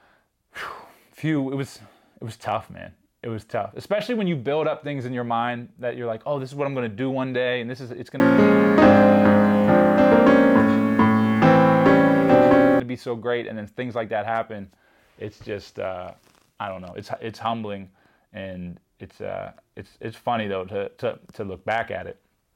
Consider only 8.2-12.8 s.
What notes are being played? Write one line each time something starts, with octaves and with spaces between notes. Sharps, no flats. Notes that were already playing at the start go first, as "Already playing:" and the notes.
Already playing: A#2 F3 C#4
G#3
D#4
G#2 C4 D4
G#2
F3 C4 D4
C4 D4
A#3
C#4
A2
A2
E3 C4
G3 C#4
B2 C4 D4
C#4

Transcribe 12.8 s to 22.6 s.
to be so great, and then things like that happen. It's just uh, I don't know. It's it's humbling, and it's uh, it's it's funny though to, to to look back at it.